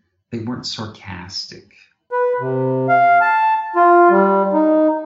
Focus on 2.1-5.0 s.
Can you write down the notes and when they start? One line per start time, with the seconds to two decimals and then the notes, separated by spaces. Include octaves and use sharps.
2.11 B4
2.40 C3
2.89 F5
3.21 A5
3.76 F4
4.10 G3
4.53 D#4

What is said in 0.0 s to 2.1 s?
They weren't sarcastic.